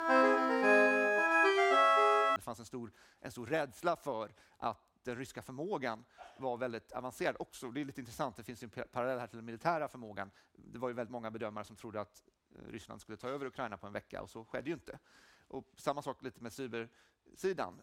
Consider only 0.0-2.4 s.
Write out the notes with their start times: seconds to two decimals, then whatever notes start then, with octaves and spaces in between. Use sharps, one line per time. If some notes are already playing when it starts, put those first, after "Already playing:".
Already playing: E4
0.09 C4 C5
0.23 G#4
0.36 C4
0.49 A#4
0.63 G#3 G#5
0.90 G#3
1.17 E4
1.30 G#5
1.44 G4 G5
1.57 F5
1.70 C#4 E5
1.97 G#4